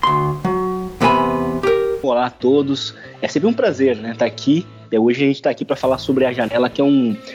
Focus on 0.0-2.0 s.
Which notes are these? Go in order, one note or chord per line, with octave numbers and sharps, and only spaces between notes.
D2 C6
F#3
E2 C3 B3 A#4 G#5 B5
G4 A#4